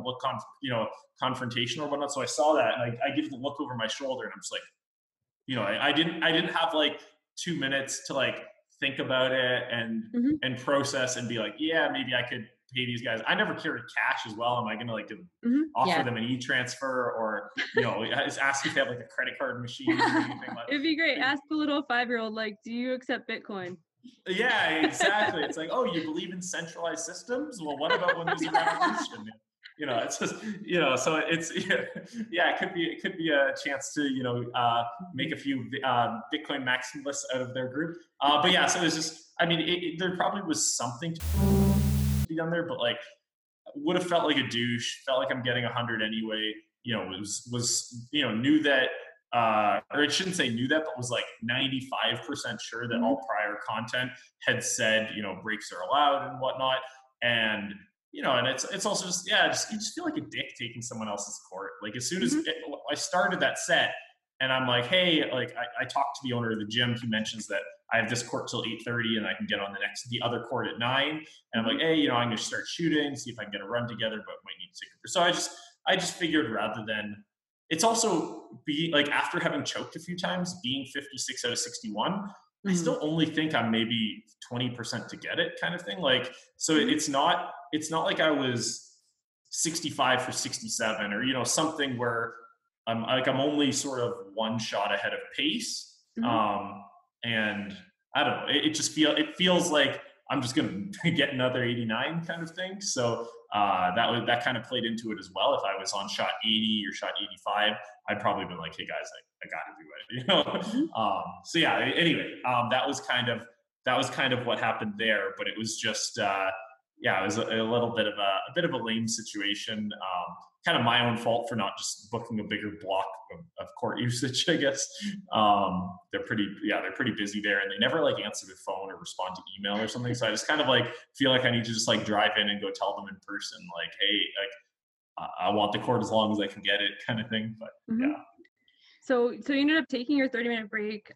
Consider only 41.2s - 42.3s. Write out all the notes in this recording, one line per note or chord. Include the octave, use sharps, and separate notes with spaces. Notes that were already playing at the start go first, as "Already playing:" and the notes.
Already playing: D#2
C#3 G3 G#3